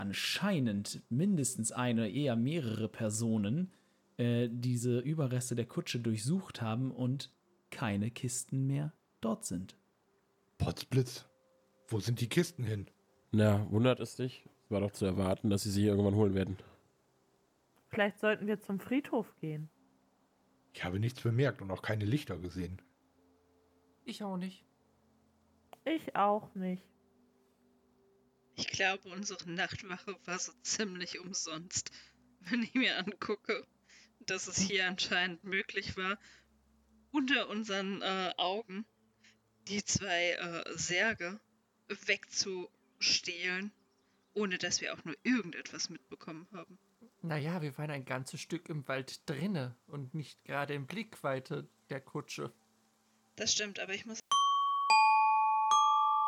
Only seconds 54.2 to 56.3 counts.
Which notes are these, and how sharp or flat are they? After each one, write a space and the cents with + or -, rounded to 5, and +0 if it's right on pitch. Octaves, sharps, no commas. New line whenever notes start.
C#6 +20
A5 -20
D6 +0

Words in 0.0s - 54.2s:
anscheinend mindestens eine, eher mehrere Personen äh, diese Überreste der Kutsche durchsucht haben und keine Kisten mehr dort sind. Potzblitz. Wo sind die Kisten hin? Na, wundert es dich? War doch zu erwarten, dass sie sie irgendwann holen werden. Vielleicht sollten wir zum Friedhof gehen. Ich habe nichts bemerkt und auch keine Lichter gesehen. Ich auch nicht. Ich auch nicht. Ich glaube, unsere Nachtwache war so ziemlich umsonst, wenn ich mir angucke, dass es hier anscheinend möglich war, unter unseren äh, Augen die zwei äh, Särge wegzustehlen, ohne dass wir auch nur irgendetwas mitbekommen haben. Naja, wir waren ein ganzes Stück im Wald drinne und nicht gerade in Blickweite der Kutsche. Das stimmt, aber ich muss